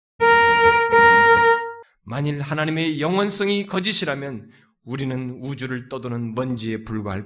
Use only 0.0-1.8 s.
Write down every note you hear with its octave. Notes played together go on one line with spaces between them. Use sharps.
A#4
A#4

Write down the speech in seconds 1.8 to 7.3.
만일 하나님의 영원성이 거짓이라면 우리는 우주를 떠도는 먼지에 불과할